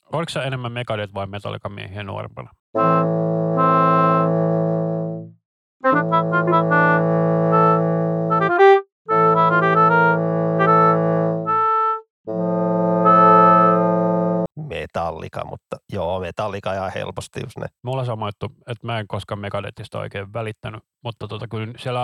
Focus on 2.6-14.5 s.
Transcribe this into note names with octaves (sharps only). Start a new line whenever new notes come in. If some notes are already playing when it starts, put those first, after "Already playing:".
A2 E3 C4
C4
C4
A2 E3 D4
E4
F4
F4
E4
D4
A4
A4
G4
F4
G4
A2 E3 A4
E4
F4
G4
A4
A#4
G4
A4
A4
A2 F3
A4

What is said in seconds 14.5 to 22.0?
Metallika, mutta joo, Metallika ihan helposti just ne. Mulla on sama juttu, että mä en koskaan Megadethista oikein välittänyt, mutta tota, kyllä siellä